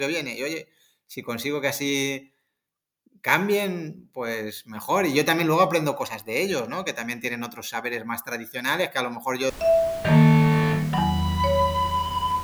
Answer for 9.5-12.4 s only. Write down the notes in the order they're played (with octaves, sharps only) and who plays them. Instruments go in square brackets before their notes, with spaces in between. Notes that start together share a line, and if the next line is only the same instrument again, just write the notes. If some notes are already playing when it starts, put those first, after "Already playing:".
[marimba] E5
[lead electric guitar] G2 A4 [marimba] D#3 A#3
[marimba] E2 F#3 [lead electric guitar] B5
[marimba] C#5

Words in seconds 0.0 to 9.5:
que viene. Y oye, si consigo que así cambien, pues mejor. Y yo también luego aprendo cosas de ellos, ¿no? Que también tienen otros saberes más tradicionales que a lo mejor yo